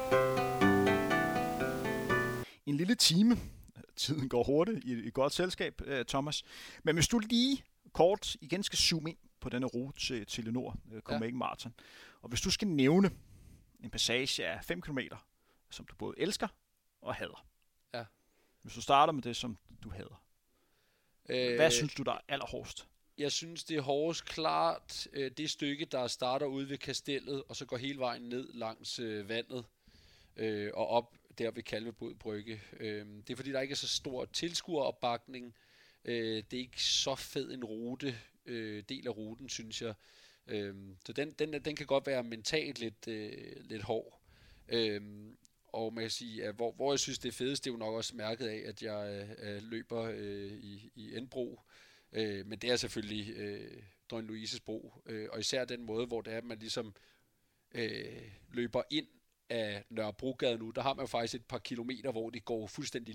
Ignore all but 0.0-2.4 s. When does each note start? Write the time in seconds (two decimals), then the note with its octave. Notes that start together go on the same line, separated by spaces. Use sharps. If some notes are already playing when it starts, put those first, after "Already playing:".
Already playing: C4
0.11 C3 C5 E5
0.37 B3
0.61 G2 D5 F#5
0.86 A3 E5 G5
1.10 E3 D5 F#5
1.35 B3
1.60 C3
1.85 A3
2.10 B2 B4 D5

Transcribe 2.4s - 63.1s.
en lille time. Tiden går hurtigt i et godt selskab, øh, Thomas. Men hvis du lige kort igen skal zoome ind på denne rute til, til Lenor øh, Copenhagen ja. Marathon. Og hvis du skal nævne en passage af 5 km, som du både elsker og hader. Ja. Hvis du starter med det, som du hader. Hvad synes du, der er allerhårdest? Jeg synes, det er hårdest klart øh, det stykke, der starter ude ved kastellet, og så går hele vejen ned langs øh, vandet øh, og op der ved Kalvebod Brygge. Øh, det er fordi, der ikke er så stor tilskueropbakning. Øh, det er ikke så fed en rute, øh, del af ruten, synes jeg. Øh, så den, den, den kan godt være mentalt lidt, øh, lidt hård. Øh, og man kan sige, at hvor, hvor jeg synes det er fedest, det er jo nok også mærket af, at jeg øh, løber øh, i, i Enbro. Øh, men det er selvfølgelig øh, Drøn Louises bro. Øh, og især den måde, hvor det er, at man ligesom øh, løber ind af Nørrebrogade nu, der har man jo faktisk et par kilometer, hvor det går fuldstændig